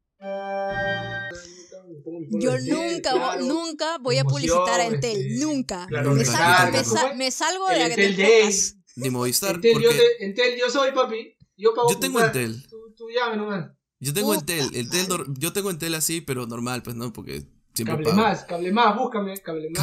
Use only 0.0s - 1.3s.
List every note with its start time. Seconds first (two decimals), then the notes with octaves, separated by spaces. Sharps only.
0.20 G3 D5 G5
0.71 A#1 G6 A#6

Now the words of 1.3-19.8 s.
¿eh? Yo Yo de nunca, claro. nunca voy a publicitar a Entel, este, nunca. claro, me, salgo, me, sa- me salgo de la podcast. Ni Movistar, Entel, yo, porque te- Entel, yo soy, papi. Yo pago yo tengo. Entel. Tú, tú llame nomás. Yo tengo Puta Entel. Entel yo tengo Entel así, pero normal, pues no, porque siempre Cable pago. más, cable más, búscame, cable más.